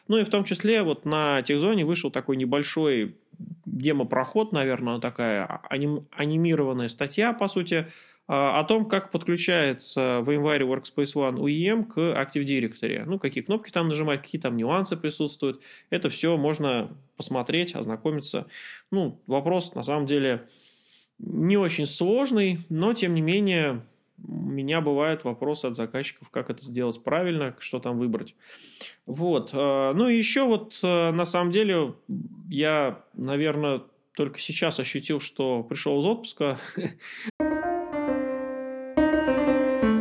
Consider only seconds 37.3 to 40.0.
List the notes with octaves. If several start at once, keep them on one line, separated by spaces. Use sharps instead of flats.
D#4
D#4
F4
D4
C4
D#4
D#4
C4
D4
C4
A3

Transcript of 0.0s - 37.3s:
Ну и в том числе вот на техзоне вышел такой небольшой демо-проход, наверное, такая аним, анимированная статья, по сути, а, о том, как подключается VMware Workspace ONE UEM к Active Directory. Ну, какие кнопки там нажимать, какие там нюансы присутствуют. Это все можно посмотреть, ознакомиться. Ну, вопрос, на самом деле, не очень сложный, но, тем не менее, у меня бывают вопросы от заказчиков, как это сделать правильно, что там выбрать. Вот. А, ну и еще вот, а, на самом деле, я, наверное, только сейчас ощутил, что пришел из отпуска,